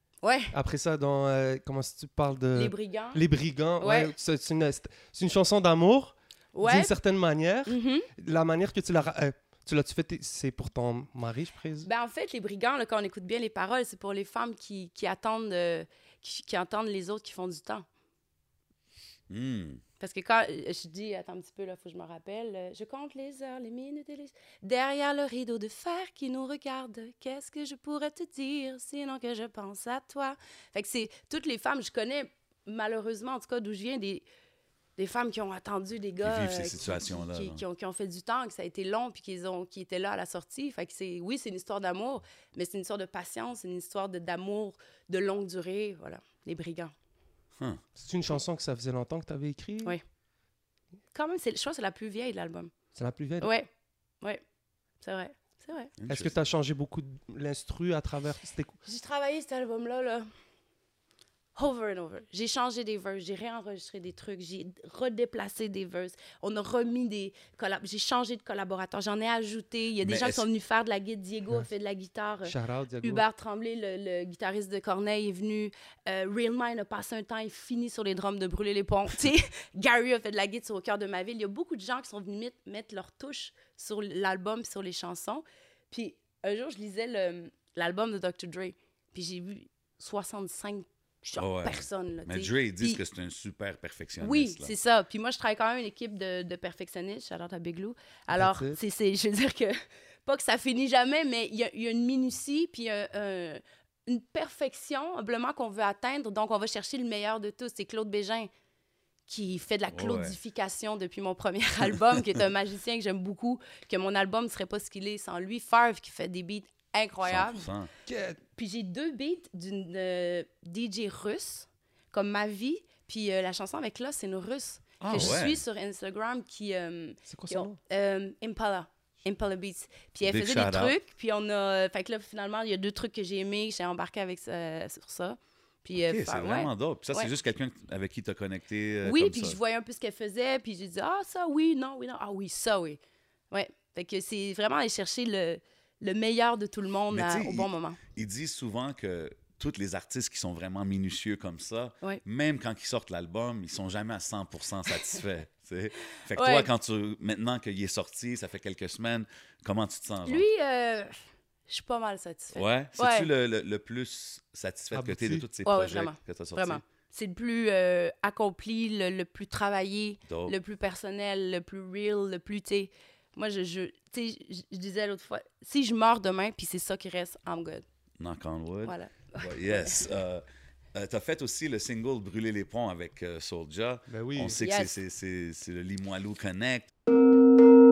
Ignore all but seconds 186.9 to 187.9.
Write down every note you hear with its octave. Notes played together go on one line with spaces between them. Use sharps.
C4 A#4
C4
C4 A#4